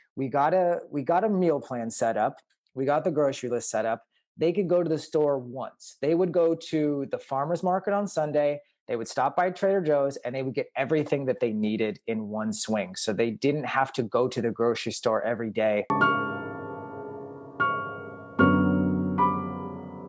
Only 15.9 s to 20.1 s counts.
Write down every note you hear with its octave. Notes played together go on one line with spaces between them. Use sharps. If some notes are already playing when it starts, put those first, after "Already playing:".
Already playing: C#3 G#3 A5 C#6 D6
C#6 F6
C#6 F6
F#2 D3 F#3 B3 C#6 F6
B5 D6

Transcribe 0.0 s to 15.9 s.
we got a we got a meal plan set up, we got the grocery list set up. They could go to the store once. They would go to the farmers market on Sunday. They would stop by Trader Joe's and they would get everything that they needed in one swing. So they didn't have to go to the grocery store every day.